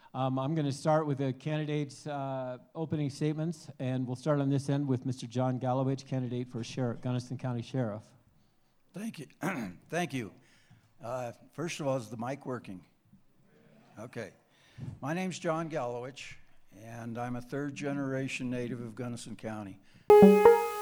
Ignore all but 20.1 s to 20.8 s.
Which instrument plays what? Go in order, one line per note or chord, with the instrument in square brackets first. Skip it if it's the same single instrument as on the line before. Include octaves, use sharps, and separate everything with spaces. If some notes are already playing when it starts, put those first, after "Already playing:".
Already playing: [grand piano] G#4
[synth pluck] G3
A#4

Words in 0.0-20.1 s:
Um, I'm going to start with the candidates' uh, opening statements, and we'll start on this end with Mr. John Gallowich, candidate for sheriff, Gunnison County Sheriff. Thank you. Thank you. Uh, first of all, is the mic working? Okay. My name's John Gallowich, and I'm a third generation native of Gunnison County.